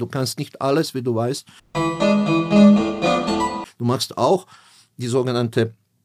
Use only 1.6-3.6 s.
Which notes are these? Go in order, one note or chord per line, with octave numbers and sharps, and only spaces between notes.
E3 B5
G#3 D4
E3
G#3
D4
A2
F3 B3 D4
A2 A5
B5